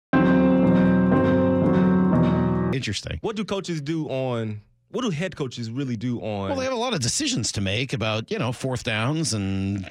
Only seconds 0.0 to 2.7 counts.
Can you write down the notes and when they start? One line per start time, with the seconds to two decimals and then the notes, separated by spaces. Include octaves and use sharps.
0.13 E2 D3 F#3 C4 C5
0.63 E2 B2 F#3
1.12 G2 D3 F#3 C4 C5
1.62 E2 D3 F#3
2.11 E2 B2 F#3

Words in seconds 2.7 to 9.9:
Interesting. What do coaches do on what do head coaches really do on? Well, they have a lot of decisions to make about, you know, fourth downs and